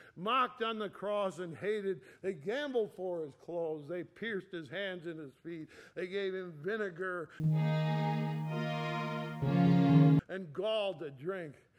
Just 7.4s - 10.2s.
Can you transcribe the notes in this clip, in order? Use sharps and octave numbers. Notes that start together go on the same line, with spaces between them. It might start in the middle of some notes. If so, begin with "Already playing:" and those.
Already playing: D#3
A#3 D#4 G#4
A#3 F4 A#4 D#5
C#3 F3 A#3 C#4 F4
C#3
D#3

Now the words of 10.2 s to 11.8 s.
and gall to drink.